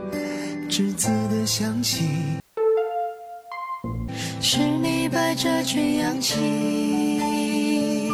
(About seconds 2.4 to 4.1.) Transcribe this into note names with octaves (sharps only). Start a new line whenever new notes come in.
A4
F5
C6
A#1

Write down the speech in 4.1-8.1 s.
是你摆着群氧气。